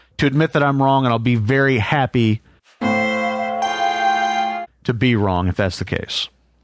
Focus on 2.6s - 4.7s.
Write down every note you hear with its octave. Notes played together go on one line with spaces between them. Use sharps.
A2 C5 E5 F5
F4 G#4 G5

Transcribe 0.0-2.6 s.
to admit that I'm wrong, and I'll be very happy